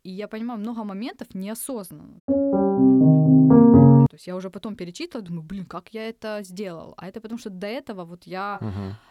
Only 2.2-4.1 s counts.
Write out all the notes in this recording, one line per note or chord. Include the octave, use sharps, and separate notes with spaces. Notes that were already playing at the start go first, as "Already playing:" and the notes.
C#4
G3
C3
D#3
C3
A#3
C#3